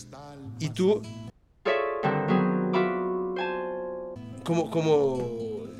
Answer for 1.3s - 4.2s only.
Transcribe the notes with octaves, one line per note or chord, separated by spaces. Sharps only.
F4 G#4 A4 C#5 D5 E5
G2 D3 D#3 C4
F#3 B3 C4 G#4
F4 F#4 E5 B5 D6
C5 G#5 A5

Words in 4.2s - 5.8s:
cómo, cómo,